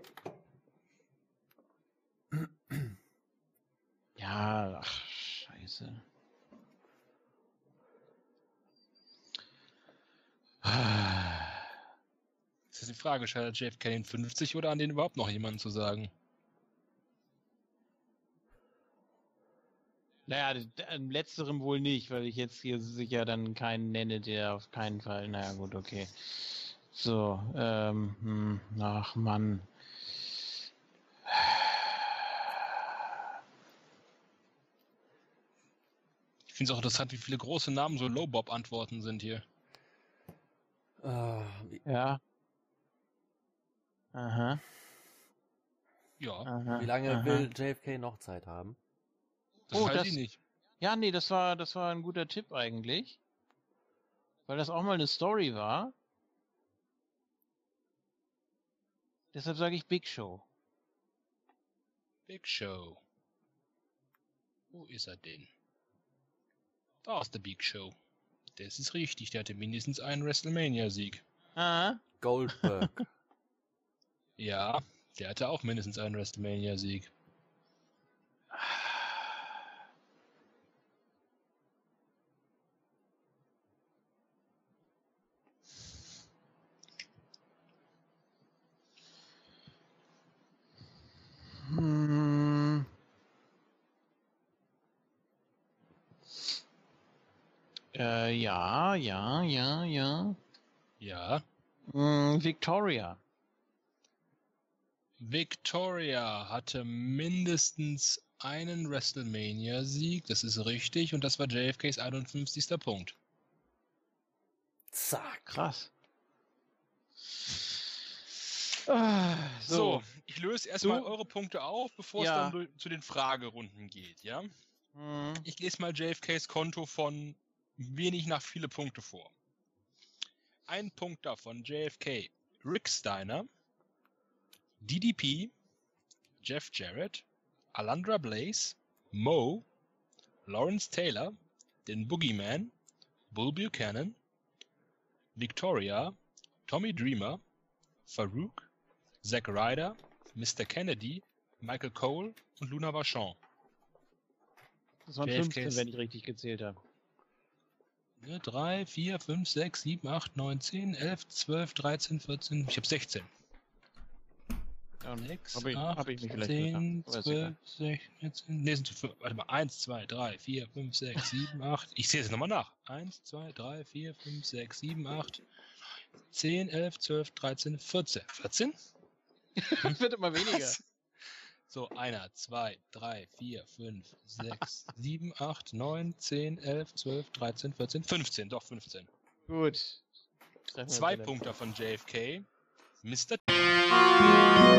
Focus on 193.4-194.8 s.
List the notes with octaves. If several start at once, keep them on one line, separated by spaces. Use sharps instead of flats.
F3
F5
A#3 F4 F#4
G#3
F#3 B3 D#5